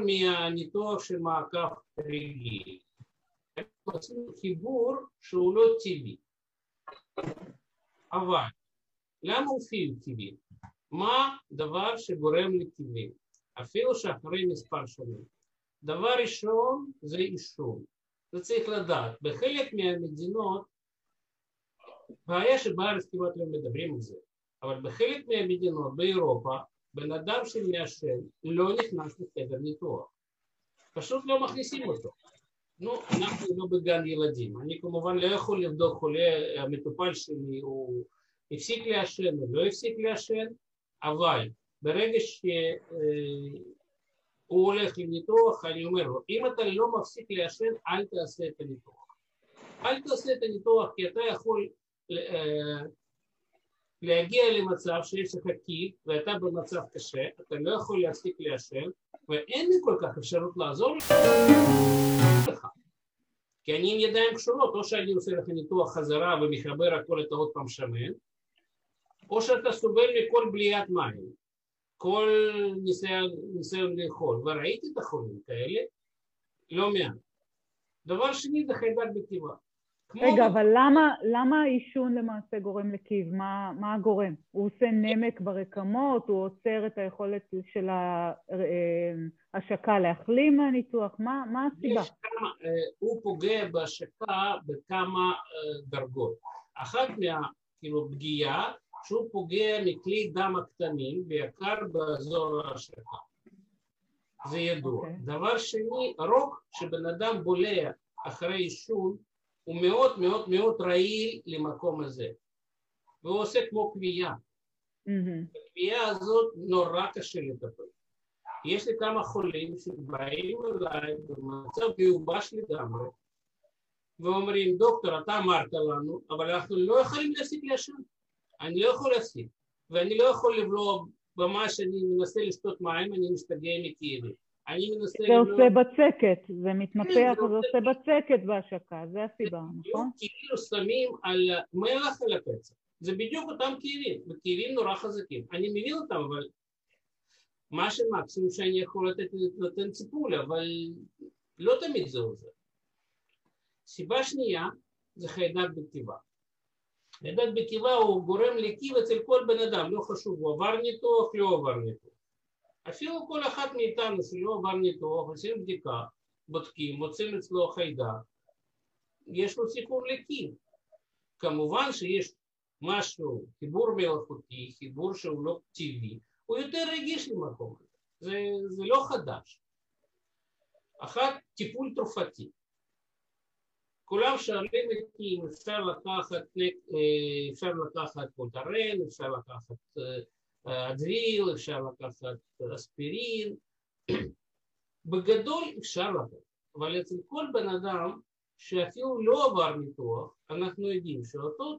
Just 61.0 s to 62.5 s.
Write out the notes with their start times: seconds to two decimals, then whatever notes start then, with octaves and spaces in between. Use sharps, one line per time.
61.10 E2 C4 D#4 D5
61.23 F#2 A#3
61.48 G#2 D4 D#4 G4 D5
61.66 C#3 C4
62.19 B2 F#3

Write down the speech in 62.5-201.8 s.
לך. כי אני עם ידיים קשורות, או שאני עושה לך ניתוח חזרה ומחבר הכל אתה עוד פעם שמן, או שאתה סובל מכל בליית מים, כל ניסיון, ניסיון לאכול, וראיתי את החולים כאלה לא מעט. דבר שני זה חיידק בטבעה. רגע, אבל למה, למה העישון למעשה גורם לקיב? מה, מה הגורם? הוא עושה נמק ברקמות? הוא עוצר את היכולת של ההשקה להחלים מהניתוח? מה, מה הסיבה? כמה, הוא פוגע בהשקה בכמה דרגות. אחת מה, כאילו, פגיעה שהוא פוגע מכלי דם הקטנים, בעיקר באזור ההשקה. זה ידוע. Okay. אוקיי. דבר שני, רוק שבן אדם בולע אחרי עישון הוא מאוד מאוד מאוד רעיל למקום הזה. והוא עושה כמו כווייה. Mm-hmm. הכווייה הזאת נורא קשה לטפל. יש לי כמה חולים שבאים אליי במצב מיובש לגמרי ואומרים, דוקטור, אתה אמרת לנו, אבל אנחנו לא יכולים להפסיק לעשן. אני לא יכול להפסיק, ואני לא יכול לבלוע במה שאני מנסה לשתות מים, אני משתגע מכאבים. אני מנסה... זה עושה בצקת, זה מתנפח וזה עושה בצקת בהשקה, זה הסיבה, נכון? כאילו שמים על מלח על הפצע. זה בדיוק אותם כאבים, וכאבים נורא חזקים. אני מבין אותם, אבל מה שמקסימום שאני יכול לתת, לתת טיפול, אבל לא תמיד זה עוזר. סיבה שנייה זה חיידק בכתיבה. לידת בקיבה הוא גורם לקיב אצל כל בן אדם, לא חשוב, הוא עבר ניתוח, לא עבר ניתוח. אפילו כל אחת מאיתנו שלא עבר ניתוח, עושים בדיקה, בודקים, מוצאים אצלו חיידק, יש לו סיכון לקיב. כמובן שיש משהו, חיבור מלאכותי, חיבור שהוא לא טבעי, הוא יותר רגיש למקום הזה, זה, זה לא חדש. אחת, טיפול תרופתי. כולם שואלים אותי אם אפשר לקחת, אפשר לקחת קונטרן, אפשר לקחת אדריל, אפשר לקחת אספירין, בגדול אפשר לקחת, אבל אצל כל בן אדם שאפילו לא עבר ניתוח, אנחנו יודעים שאותו